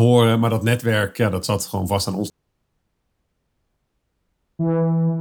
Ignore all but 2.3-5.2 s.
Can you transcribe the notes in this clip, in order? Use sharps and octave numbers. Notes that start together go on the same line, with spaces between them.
E3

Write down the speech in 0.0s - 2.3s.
horen. Maar dat netwerk, ja, dat zat gewoon vast aan ons